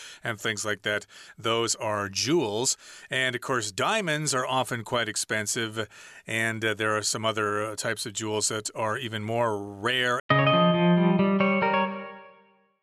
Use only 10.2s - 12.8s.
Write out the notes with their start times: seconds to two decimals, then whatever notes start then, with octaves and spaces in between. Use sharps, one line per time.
10.30 C#3 D#5
10.39 C#5
10.47 D#5
10.53 F3
10.74 F3
10.97 G3
11.19 G3
11.40 G3 C#5
11.62 G3 A#4
11.74 C#5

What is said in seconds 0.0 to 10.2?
and things like that. Those are jewels. And of course, diamonds are often quite expensive. And uh, there are some other uh, types of jewels that are even more rare